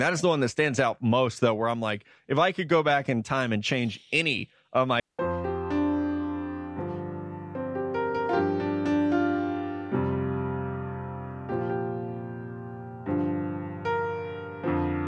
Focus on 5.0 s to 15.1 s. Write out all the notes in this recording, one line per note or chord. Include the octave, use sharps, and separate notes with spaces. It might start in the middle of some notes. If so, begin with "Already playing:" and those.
F2 F3 C5
G4
D4
G2 D3 F3
C4
G4
A#4
A#4
F4
G2 F3 G4
D4
D4
F4
F2 C3 G3
A#2 F3 G4
F4
G4
G2 D3 F3
A#4
F2 D3 F3